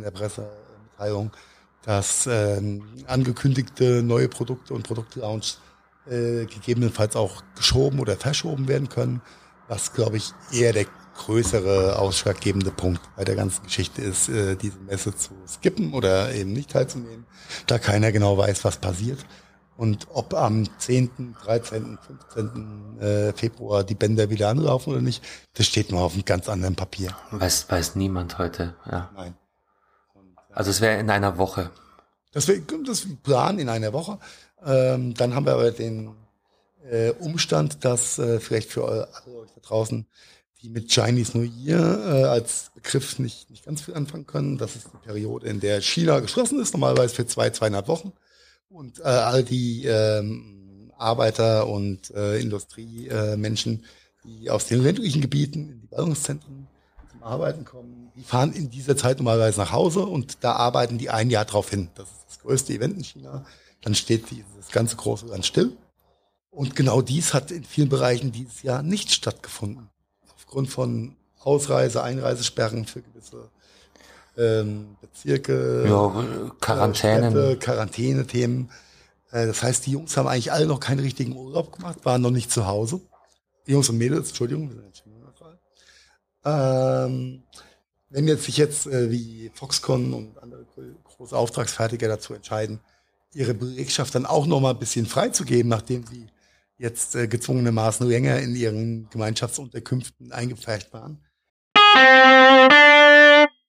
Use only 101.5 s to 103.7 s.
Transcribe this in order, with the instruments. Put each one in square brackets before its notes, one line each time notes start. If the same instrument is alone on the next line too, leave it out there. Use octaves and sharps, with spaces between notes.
[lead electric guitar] G#4
C4
D4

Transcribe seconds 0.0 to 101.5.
der Pressemitteilung, dass äh, angekündigte neue Produkte und Produktlaunch äh, gegebenenfalls auch geschoben oder verschoben werden können, was, glaube ich, eher der größere ausschlaggebende Punkt bei der ganzen Geschichte ist, äh, diese Messe zu skippen oder eben nicht teilzunehmen, da keiner genau weiß, was passiert. Und ob am 10., 13., 15. Februar die Bänder wieder anlaufen oder nicht, das steht nur auf einem ganz anderen Papier. Weiß, weiß niemand heute, ja. Nein. Also es wäre in einer Woche. Das wäre das Plan in einer Woche. Ähm, dann haben wir aber den äh, Umstand, dass äh, vielleicht für alle euch da draußen, die mit Chinese New Year äh, als Begriff nicht, nicht ganz viel anfangen können. Das ist die Periode, in der China geschlossen ist, normalerweise für zwei, zweieinhalb Wochen. Und äh, all die ähm, Arbeiter und äh, Industriemenschen, äh, die aus den ländlichen Gebieten in die Ballungszentren zum Arbeiten kommen, die fahren in dieser Zeit normalerweise nach Hause und da arbeiten die ein Jahr drauf hin. Das ist das größte Event in China. Dann steht dieses ganze große Land still. Und genau dies hat in vielen Bereichen dieses Jahr nicht stattgefunden. Aufgrund von Ausreise, Einreisesperren für gewisse ähm, Bezirke, ja, Quarantänen. Äh, Quarantäne-Themen. Äh, das heißt, die Jungs haben eigentlich alle noch keinen richtigen Urlaub gemacht, waren noch nicht zu Hause. Jungs und Mädels, Entschuldigung, wir sind jetzt schon ähm, wenn jetzt sich jetzt äh, wie Foxconn und andere große Auftragsfertiger dazu entscheiden, ihre Belegschaft dann auch noch mal ein bisschen freizugeben, nachdem sie jetzt äh, gezwungenermaßen länger in ihren Gemeinschaftsunterkünften eingepfercht waren,